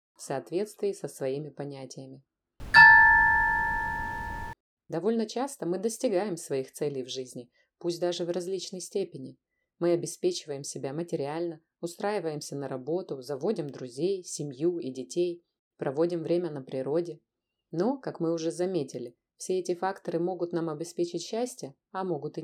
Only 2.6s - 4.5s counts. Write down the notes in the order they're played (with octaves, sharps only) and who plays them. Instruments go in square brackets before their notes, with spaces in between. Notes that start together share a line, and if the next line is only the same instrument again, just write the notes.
[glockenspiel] A5 A#5 F6 G#6 A6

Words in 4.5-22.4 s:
Довольно часто мы достигаем своих целей в жизни, пусть даже в различной степени. Мы обеспечиваем себя материально, устраиваемся на работу, заводим друзей, семью и детей, проводим время на природе. Но, как мы уже заметили, все эти факторы могут нам обеспечить счастье, а могут и